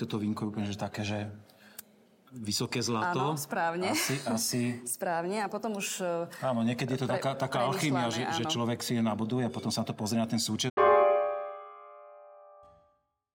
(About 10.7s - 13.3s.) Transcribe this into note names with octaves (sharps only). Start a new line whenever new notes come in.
G4 G#4 D5 F5 C6 C#6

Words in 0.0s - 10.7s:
toto vínko je úplne že také, že vysoké zlato. Áno, správne. Asi, asi Správne. A potom už... e, Áno, niekedy je to pre- taká, taká alchymia, že, premyšľame, že áno. človek si je nabuduje a potom sa to pozrie na ten súčet.